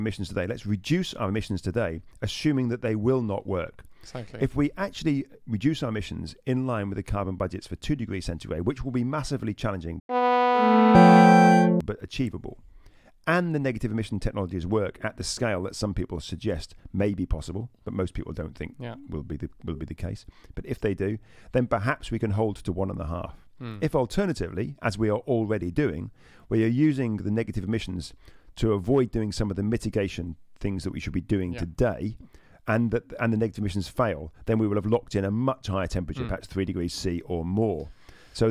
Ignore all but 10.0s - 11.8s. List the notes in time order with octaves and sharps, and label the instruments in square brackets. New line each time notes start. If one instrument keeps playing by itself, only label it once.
[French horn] B3
[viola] A3
[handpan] F3 F4 C#5 [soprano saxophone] G5